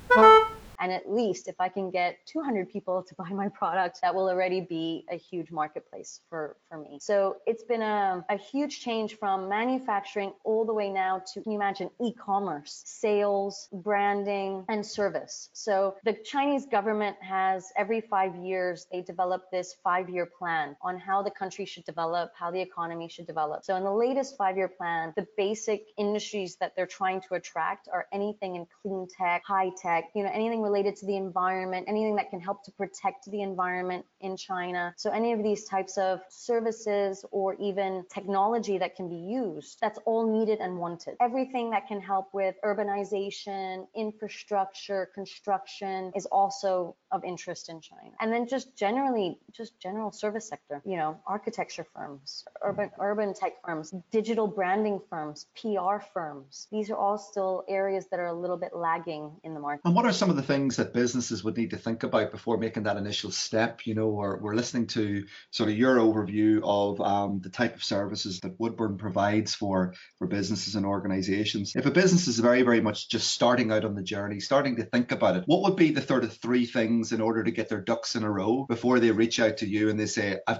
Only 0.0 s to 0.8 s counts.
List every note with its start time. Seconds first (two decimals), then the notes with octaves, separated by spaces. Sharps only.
0.11 B4
0.16 A3
0.21 A4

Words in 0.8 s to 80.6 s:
And at least if I can get 200 people to buy my product, that will already be a huge marketplace for, for me. So it's been a, a huge change from manufacturing all the way now to, can you imagine, e-commerce, sales, branding, and service. So the Chinese government has every five years, they develop this five-year plan on how the country should develop, how the economy should develop. So in the latest five-year plan, the basic industries that they're trying to attract are anything in clean tech, high tech, you know, anything related to the environment, anything that can help to protect the environment in China. So any of these types of services or even technology that can be used, that's all needed wanted. Everything that can help with urbanization, infrastructure, construction is also of interest in China. And then just generally, just general service sector, you know, architecture firms, urban urban tech firms, digital branding firms, PR firms. These are all still areas that are a little bit lagging in the market. And what are some of the things that businesses would need to think about before making that initial step? You know, we're, we're listening to sort of your overview of um, the type of services that Woodburn provides for for business businesses and organizations. If a business is very, very much just starting out on the journey, starting to think about it, what would be the sort of three things in order to get their ducks in a row before they reach out to you and they say, I've